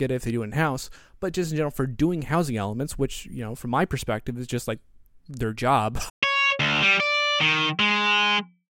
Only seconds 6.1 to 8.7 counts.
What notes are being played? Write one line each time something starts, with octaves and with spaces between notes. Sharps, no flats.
C#5
D2
G3
D5
D#3
G#3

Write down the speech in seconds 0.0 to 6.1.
get it if they do in house, but just in general for doing housing elements, which, you know, from my perspective is just like their job.